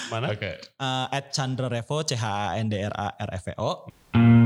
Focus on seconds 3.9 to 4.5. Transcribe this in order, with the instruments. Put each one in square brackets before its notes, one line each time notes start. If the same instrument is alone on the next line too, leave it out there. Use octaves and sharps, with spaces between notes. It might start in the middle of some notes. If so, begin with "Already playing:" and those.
[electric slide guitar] A#2